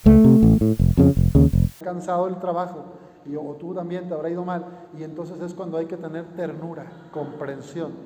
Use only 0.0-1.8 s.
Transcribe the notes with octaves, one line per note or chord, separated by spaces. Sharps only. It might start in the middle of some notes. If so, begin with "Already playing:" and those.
C#2 A3
C3
A1
A2
F1
F2 C#3
F1
D#2 C#3
F1